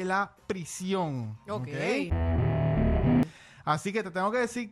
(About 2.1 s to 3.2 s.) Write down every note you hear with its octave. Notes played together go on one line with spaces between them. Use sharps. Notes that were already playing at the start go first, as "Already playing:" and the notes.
E2
A#2 D#3
D1 A3
B2 D#3 E3 B3